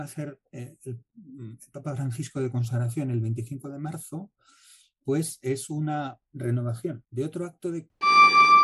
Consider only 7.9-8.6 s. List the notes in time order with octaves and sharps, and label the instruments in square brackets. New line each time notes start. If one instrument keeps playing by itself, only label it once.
[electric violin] D6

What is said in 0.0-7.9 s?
a hacer eh, el, Papa Francisco de consagración el 25 de marzo, pues es una renovación de otro acto de